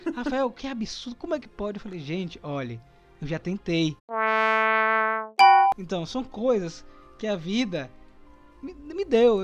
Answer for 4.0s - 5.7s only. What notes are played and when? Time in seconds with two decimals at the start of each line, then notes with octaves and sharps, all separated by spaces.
4.12 A3
5.39 F#4 G5 B5